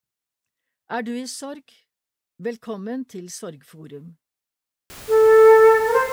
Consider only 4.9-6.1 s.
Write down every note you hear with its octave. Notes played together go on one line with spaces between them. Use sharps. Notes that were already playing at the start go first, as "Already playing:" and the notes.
A4
A#4
C5